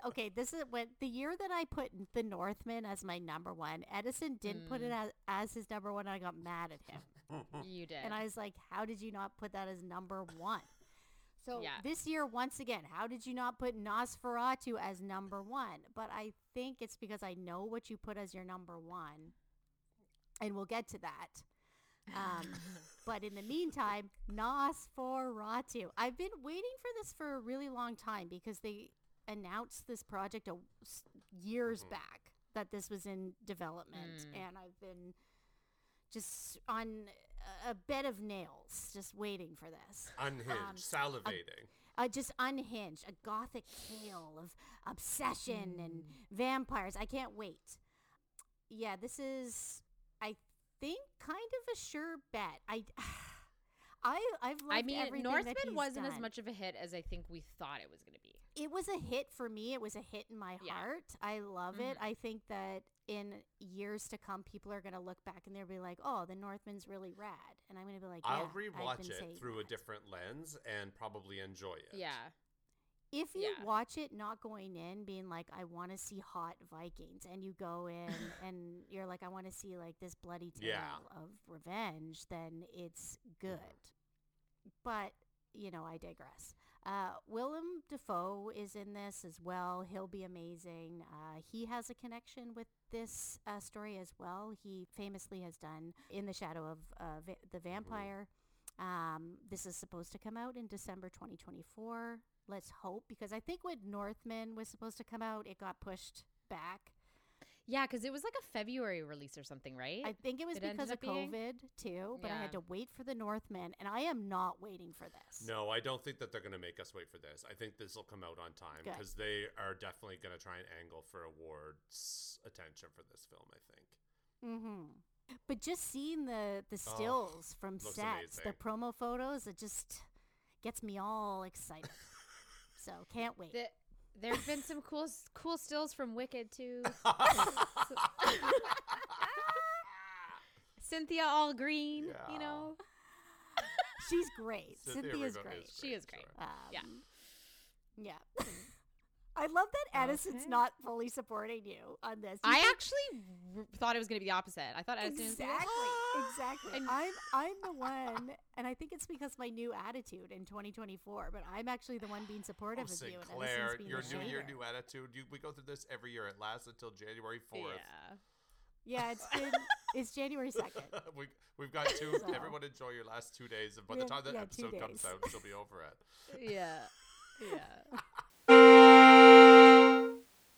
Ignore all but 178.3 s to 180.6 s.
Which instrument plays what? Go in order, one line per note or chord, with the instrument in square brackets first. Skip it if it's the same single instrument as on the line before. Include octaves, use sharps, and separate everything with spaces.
[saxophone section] C4 A#4